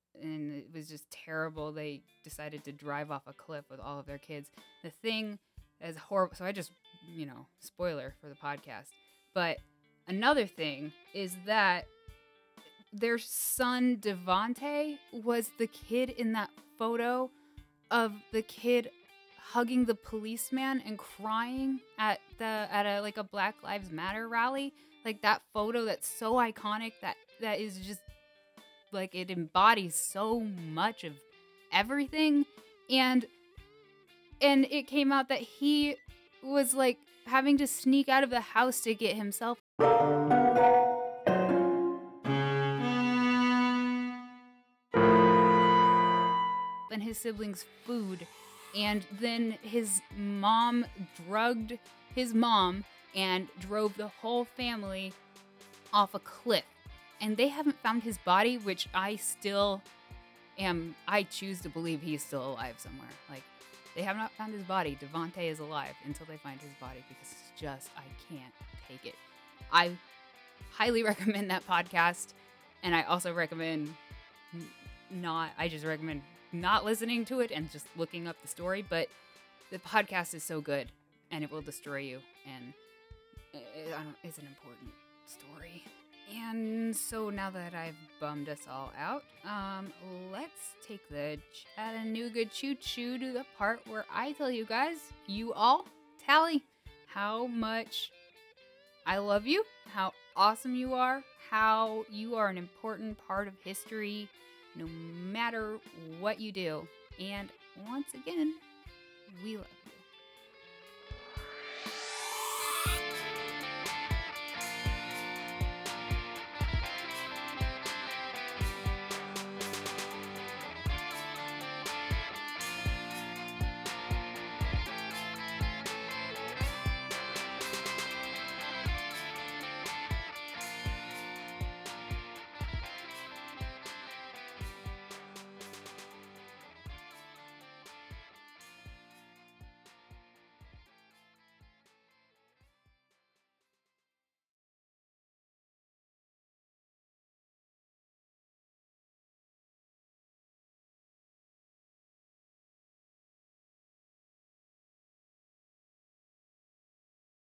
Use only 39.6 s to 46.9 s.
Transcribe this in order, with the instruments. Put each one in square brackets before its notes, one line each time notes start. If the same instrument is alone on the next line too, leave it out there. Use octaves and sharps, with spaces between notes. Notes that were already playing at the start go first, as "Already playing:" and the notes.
[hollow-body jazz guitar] G4 A4 A#4 D5 D#5 F5
D3
A#3 B3 G4 B4 F#5
B4 F5 F#5 A#5
F#3 C5 D#5
C#4 F4
[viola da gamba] C#3
B3
[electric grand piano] A2 F3 A#4 [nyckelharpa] B5